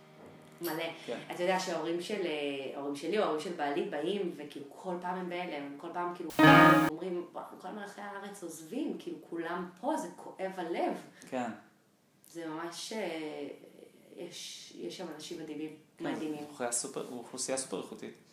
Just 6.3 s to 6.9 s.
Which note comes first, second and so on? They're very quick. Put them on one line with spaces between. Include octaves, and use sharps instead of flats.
D#4 D#3 C#4 F3